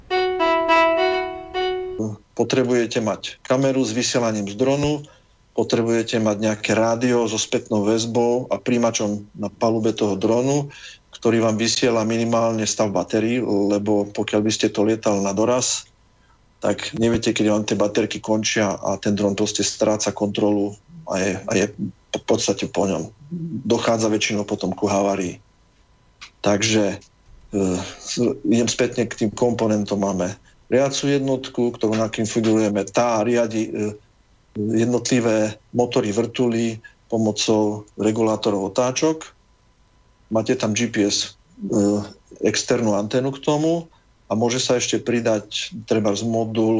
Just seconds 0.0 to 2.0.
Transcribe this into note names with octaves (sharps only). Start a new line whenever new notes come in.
F#4
E4
E4
F#4
F#4